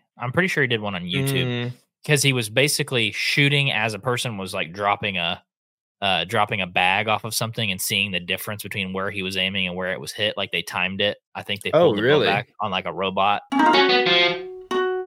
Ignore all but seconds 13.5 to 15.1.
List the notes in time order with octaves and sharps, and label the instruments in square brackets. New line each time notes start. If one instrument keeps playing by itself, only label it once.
[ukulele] C#4
D#4
F4
[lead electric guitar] C#4 [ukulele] F#4
[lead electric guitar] B3
F3
[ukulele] F#4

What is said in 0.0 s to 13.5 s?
I'm pretty sure he did one on YouTube Mm, because he was basically shooting as a person was like dropping a uh, dropping a bag off of something and seeing the difference between where he was aiming and where it was hit. Like they timed it. I think they Oh, pulled the really? back on like a robot.